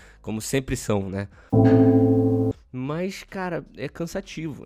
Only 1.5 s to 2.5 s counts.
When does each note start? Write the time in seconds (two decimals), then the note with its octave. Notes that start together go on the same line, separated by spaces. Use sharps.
1.52 A1 A2 A3 C4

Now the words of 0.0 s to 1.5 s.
como sempre são, né?